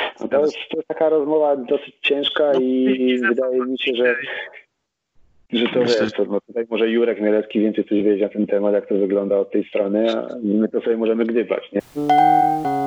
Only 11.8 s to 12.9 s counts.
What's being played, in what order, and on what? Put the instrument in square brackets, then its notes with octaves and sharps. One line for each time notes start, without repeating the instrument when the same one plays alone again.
[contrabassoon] D3
[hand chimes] F#5
[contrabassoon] D#3 [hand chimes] G5
[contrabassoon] D#3
[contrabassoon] C#3 [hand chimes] F#5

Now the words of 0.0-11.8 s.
No to, jest, to jest taka rozmowa dosyć ciężka no, i wydaje mi się, że że to Myślę, wiesz, to, no tutaj może Jurek Mielecki więcej coś wiedzieć na ten temat, jak to wygląda od tej strony, a my to sobie możemy gdybać, nie?